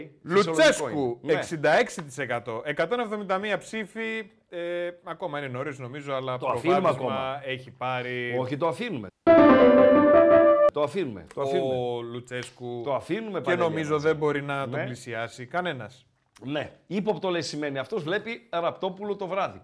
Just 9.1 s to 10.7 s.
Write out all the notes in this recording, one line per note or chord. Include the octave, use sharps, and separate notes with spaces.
E4
D4
C4
B3 D5
C4
D4
E4
E4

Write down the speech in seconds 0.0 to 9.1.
Λουτσέσκου Φυσιολογικό είναι. 66%. 171 ψήφοι. Ε, ακόμα είναι νωρίς νομίζω, αλλά Το αφήνουμε προβάδισμα ακόμα. έχει πάρει Ναι. Όχι, το αφήνουμε.